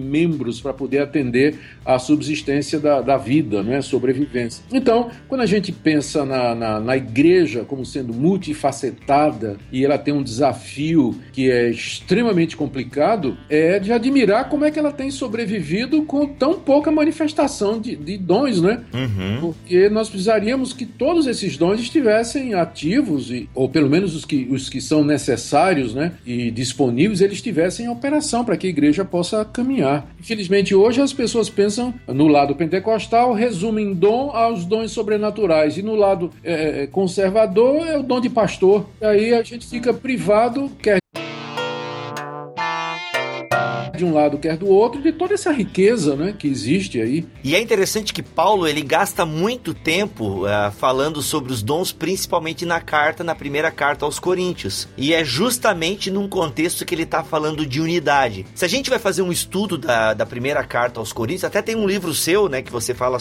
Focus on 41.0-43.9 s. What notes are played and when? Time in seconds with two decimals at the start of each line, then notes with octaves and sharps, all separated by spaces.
41.16 A#2 D3 E4
41.57 A#4 B4
42.17 B2
42.58 E3 F4 A5 A6
43.14 C3 A#4 D5 E5 C7 D7
43.51 C2 A#2 F#4 D5 D#5 F5 F6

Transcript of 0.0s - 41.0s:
membros para poder atender à subsistência da, da vida, né? sobrevivência. Então, quando a gente pensa na, na, na igreja como sendo multifacetada e ela tem um desafio que é extremamente complicado, é de admirar como é que ela tem sobrevivido com tão pouca manifestação de, de dons, né? Uhum. Porque nós precisaríamos que todos esses dons estivessem ativos, e, ou pelo menos os que, os que são necessários né? e disponíveis, eles estivessem em operação para que a igreja possa caminhar. Infelizmente, hoje as pessoas pensam no lado pentecostal ocidental resume em dom aos dons sobrenaturais e no lado é, é, conservador é o dom de pastor. E aí a gente fica privado, quer